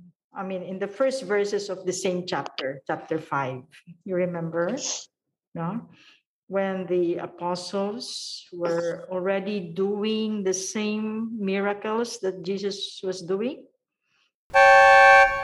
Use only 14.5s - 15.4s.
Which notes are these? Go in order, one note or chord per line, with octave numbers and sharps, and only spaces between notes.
C#5 G5 A5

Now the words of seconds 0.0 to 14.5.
I mean, in the first verses of the same chapter, chapter five. You remember? No? When the apostles were already doing the same miracles that Jesus was doing.